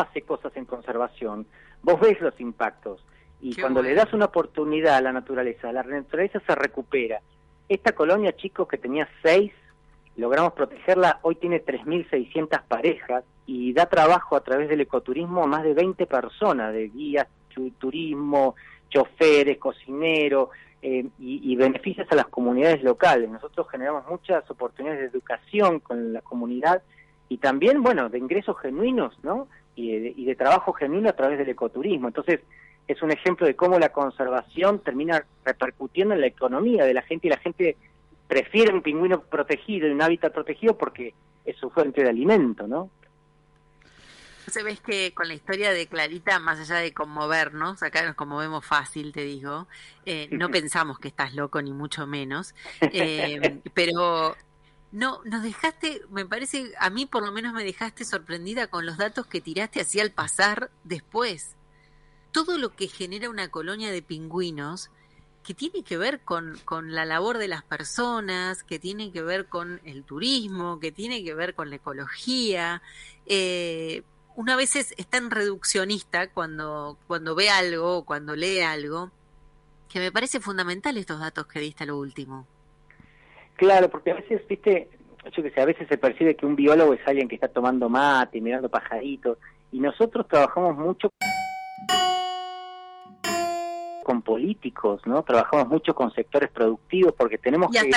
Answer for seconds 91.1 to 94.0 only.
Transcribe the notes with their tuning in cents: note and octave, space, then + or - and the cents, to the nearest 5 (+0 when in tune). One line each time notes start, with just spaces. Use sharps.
F#5 +40
F#4 -15
F4 -25